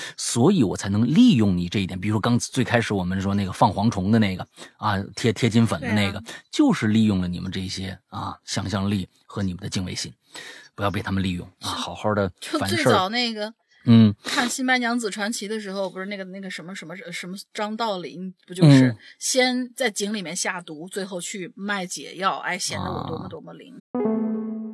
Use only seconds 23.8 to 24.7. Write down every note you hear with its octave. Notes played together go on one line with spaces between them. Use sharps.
B3
G#4
A3